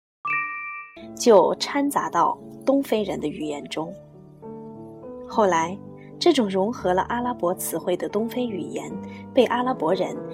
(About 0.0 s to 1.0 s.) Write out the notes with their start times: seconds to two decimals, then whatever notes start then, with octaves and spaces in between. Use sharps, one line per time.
0.25 D6
0.27 E7
0.30 D7
0.33 A#6